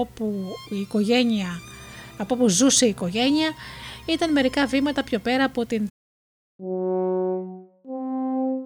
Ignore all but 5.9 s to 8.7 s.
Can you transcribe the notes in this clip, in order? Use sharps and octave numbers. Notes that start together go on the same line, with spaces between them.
F#3
C4